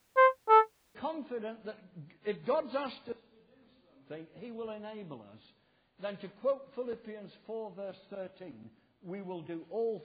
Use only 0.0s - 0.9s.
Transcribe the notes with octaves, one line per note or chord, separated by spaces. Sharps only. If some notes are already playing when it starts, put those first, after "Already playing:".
C5
A4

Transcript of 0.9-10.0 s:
confident that if God's asked us to do something, He will enable us. Then, to quote Philippians 4, verse 13, we will do all